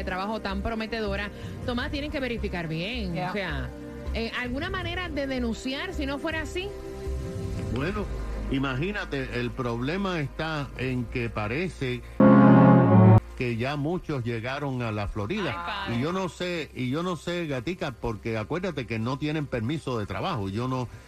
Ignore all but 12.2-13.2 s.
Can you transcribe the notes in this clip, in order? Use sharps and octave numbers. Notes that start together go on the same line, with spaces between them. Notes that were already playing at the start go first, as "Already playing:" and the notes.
Already playing: C3 F3 G#3 C#4
A2 F#3